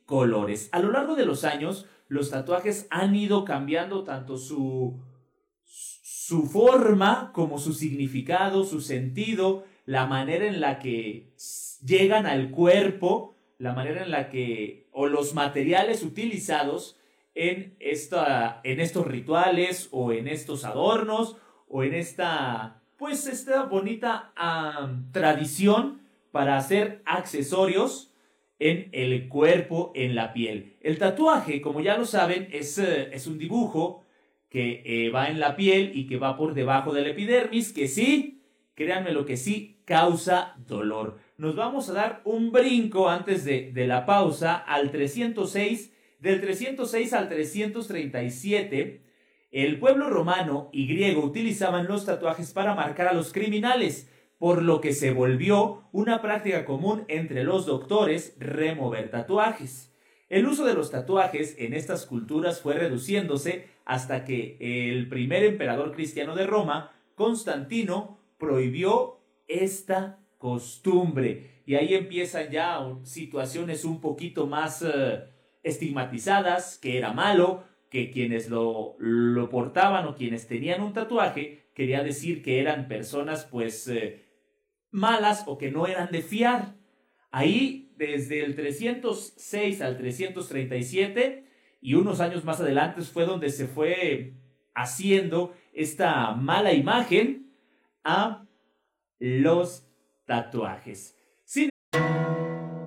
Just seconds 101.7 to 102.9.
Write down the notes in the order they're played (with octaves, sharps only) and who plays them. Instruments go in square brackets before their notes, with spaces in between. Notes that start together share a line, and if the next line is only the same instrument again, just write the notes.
[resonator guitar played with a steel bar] E2 D#3 B4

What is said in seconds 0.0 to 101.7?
colores. A lo largo de los años, los tatuajes han ido cambiando tanto su su forma, como su significado, su sentido, la manera en la que llegan al cuerpo, la manera en la que, o los materiales utilizados en, esta, en estos rituales o en estos adornos o en esta, pues esta bonita tradición para hacer accesorios en el cuerpo, en la piel. El tatuaje, como ya lo saben, es, eh, es un dibujo que eh, va en la piel y que va por debajo del epidermis, que sí, créanme lo que sí, causa dolor. Nos vamos a dar un brinco antes de, de la pausa al 306, del 306 al 337. El pueblo romano y griego utilizaban los tatuajes para marcar a los criminales, por lo que se volvió una práctica común entre los doctores remover tatuajes. El uso de los tatuajes en estas culturas fue reduciéndose hasta que el primer emperador cristiano de Roma, Constantino, prohibió esta costumbre. Y ahí empiezan ya situaciones un poquito más eh, estigmatizadas, que era malo, que quienes lo, lo, portaban o quienes tenían un tatuaje quería decir que eran personas pues eh, malas o que no eran de fiar. Ahí desde el 306 al 337 y unos años más adelante fue donde se fue haciendo esta mala imagen a los tatuajes. Sin